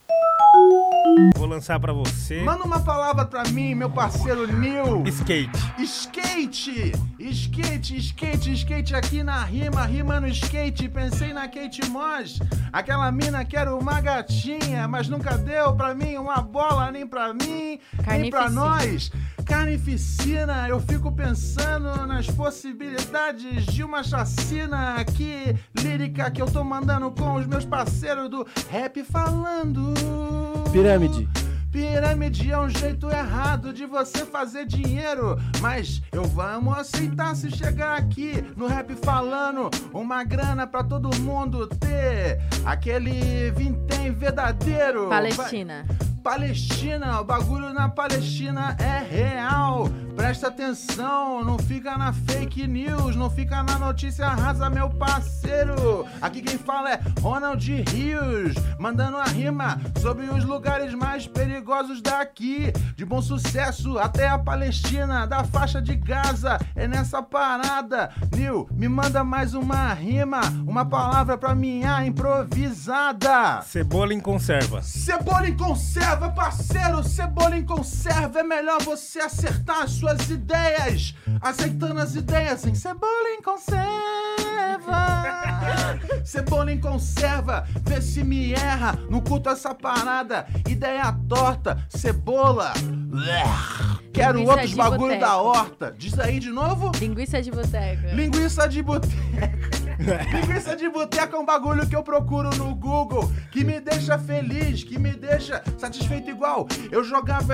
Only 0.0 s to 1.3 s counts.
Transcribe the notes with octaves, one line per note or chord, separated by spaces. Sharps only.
E5
E6
G#5
F#4
F#5
F5
E4
F#3